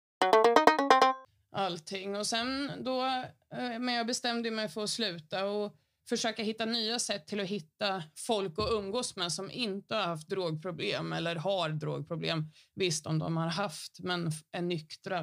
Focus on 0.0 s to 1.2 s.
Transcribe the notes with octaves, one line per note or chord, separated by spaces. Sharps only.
F#3
A3
A#3
D#4
D#4
C#4
C4
C4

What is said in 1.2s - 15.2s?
allting. Och sen då, eh, men jag bestämde mig för att sluta och försöka hitta nya sätt till att hitta folk att umgås med som inte har haft drogproblem eller har drogproblem. Visst, om de har haft, men är nyktra.